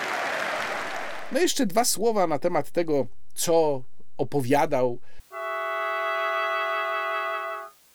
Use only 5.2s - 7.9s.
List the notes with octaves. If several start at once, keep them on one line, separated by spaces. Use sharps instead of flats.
F#4 G#4 E5